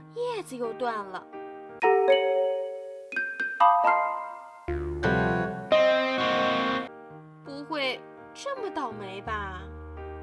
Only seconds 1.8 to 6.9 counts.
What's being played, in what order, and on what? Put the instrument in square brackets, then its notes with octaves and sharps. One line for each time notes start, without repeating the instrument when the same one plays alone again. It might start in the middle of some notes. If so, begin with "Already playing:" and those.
[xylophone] G4 A4 F#5 A#5 A#6 D#7
C#5 C#7 F#7
G6 D#7
G6
F5 A5 B5 D6 D#6
D#5 A5 A#5 C6 F6 C7
[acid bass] D2 [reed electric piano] F4
[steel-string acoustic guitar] C3 F3 [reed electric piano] G3 A4 G6 [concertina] F#4 B4 C#5
[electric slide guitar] C4 [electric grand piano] D#5
[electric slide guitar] A#3 C4 F#4